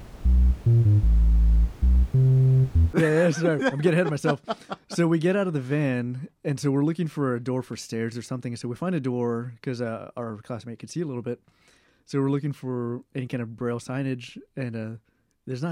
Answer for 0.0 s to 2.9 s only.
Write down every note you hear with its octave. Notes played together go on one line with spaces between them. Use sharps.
B1
A#2
G#2
A1
B1
C3
E2